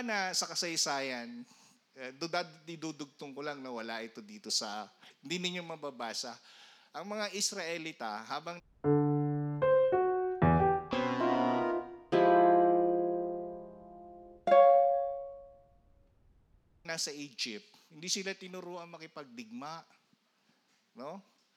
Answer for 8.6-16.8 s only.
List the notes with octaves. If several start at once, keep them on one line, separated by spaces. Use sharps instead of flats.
D3
C5
F#4
E2
G4
B2 C4 C#4 B4 C5
B3 D#4 F4 A#4 E5
F3 G#3 E4 G4
C#5 F5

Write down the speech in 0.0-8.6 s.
na sa kasaysayan, eh, dudad- didudugtong ko lang na wala ito dito sa, hindi ninyo mababasa. Ang mga Israelita, habang